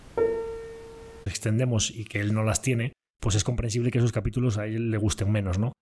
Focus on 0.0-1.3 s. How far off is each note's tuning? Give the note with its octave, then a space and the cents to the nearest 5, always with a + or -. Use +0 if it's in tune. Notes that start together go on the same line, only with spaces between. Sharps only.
A#4 -45